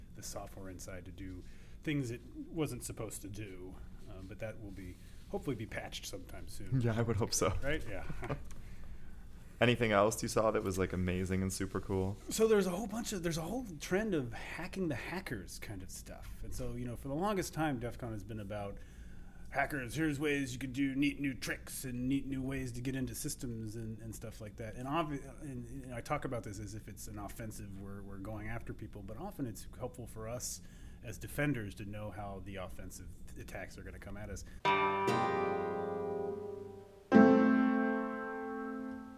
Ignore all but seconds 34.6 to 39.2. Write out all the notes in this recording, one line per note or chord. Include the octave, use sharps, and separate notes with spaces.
G2 G3
F2 G#3 G4
A3 C4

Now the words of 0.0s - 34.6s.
the software inside to do things it wasn't supposed to do, um, but that will be hopefully be patched sometime soon. Yeah, I would hope so. Right? Yeah. Anything else you saw that was like amazing and super cool? so there's a whole bunch of there's a whole trend of hacking the hackers kind of stuff, and so you know for the longest time, DEF CON has been about hackers. Here's ways you could do neat new tricks and neat new ways to get into systems and, and stuff like that. And, obvi- and, and I talk about this as if it's an offensive. We're we're going after people, but often it's helpful for us as defenders to know how the offensive attacks are going to come at us.